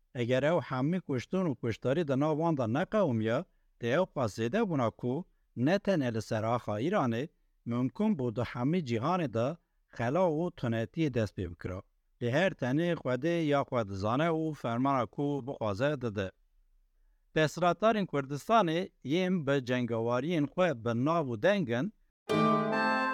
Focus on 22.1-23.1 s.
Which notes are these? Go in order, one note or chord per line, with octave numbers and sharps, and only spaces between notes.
D#3 G#3 A3 G4
C4 C5 A5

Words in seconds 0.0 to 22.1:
اگر او همی کشتون و کشتاری دنا وانده نقومیا، دیو پاس زیده بنا کو نتن ال سراخا ایرانه ممکن بود در همه جهان ده خلا و تنتی دست بکرا. لی هر تنه خوده یا خود زانه او فرمان کو بخوازه داده. دستراتار این کردستانه یم به جنگواری این خواه به ناو دنگن